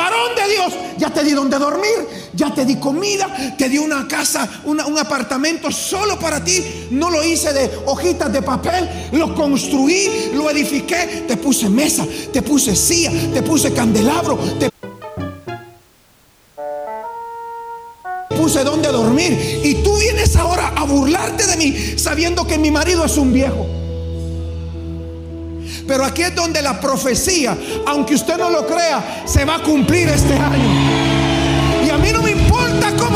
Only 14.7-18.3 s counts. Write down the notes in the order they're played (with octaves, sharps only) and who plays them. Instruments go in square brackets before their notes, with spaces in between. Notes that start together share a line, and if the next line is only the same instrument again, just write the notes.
[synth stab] A2 G3 B4
A4 D#5
F#2 D#3 C#4 D5 G#6
F#2 A#2 F4 F5 G#5
[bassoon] D3
A3
A#4
F#4